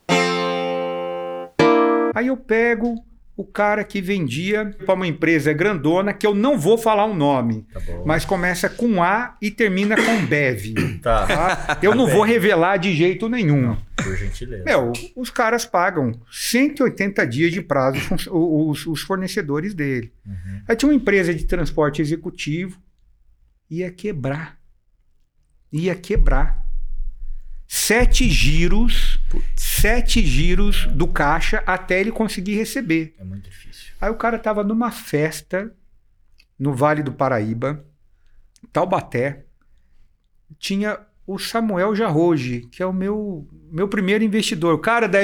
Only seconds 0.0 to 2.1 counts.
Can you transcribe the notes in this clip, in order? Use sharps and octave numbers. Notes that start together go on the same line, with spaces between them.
F3 C4 A4
A#3 D4 E4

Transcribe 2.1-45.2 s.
Aí eu pego o cara que vendia para uma empresa grandona, que eu não vou falar o nome, Tá mas começa com A e termina com Bev. Tá, tá? Eu não vou revelar de jeito nenhum. por gentileza. Meu, os caras pagam 180 dias de prazo os, os fornecedores dele. Uhum. Aí tinha uma empresa de transporte executivo, ia quebrar. Ia quebrar. Sete giros, sete giros do caixa até ele conseguir receber. É muito difícil. Aí o cara tava numa festa no Vale do Paraíba, Taubaté. Tinha o Samuel Jarroge, que é o meu, meu primeiro investidor, o cara da